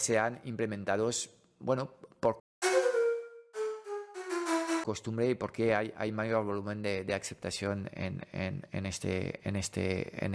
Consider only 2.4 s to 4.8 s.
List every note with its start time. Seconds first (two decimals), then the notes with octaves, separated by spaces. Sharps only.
2.62 F#4
2.73 C5
2.82 B4
2.92 A#4
3.54 A4
3.85 G#4
4.15 F#4
4.30 F4
4.46 E4
4.68 E4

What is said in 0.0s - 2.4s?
sean implementados, bueno, por